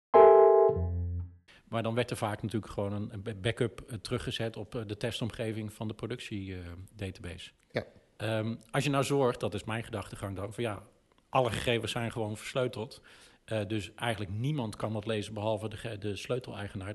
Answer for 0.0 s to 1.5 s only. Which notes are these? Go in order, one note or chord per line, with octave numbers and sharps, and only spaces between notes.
G4 A4 A#4 E5 G#5 C6
F2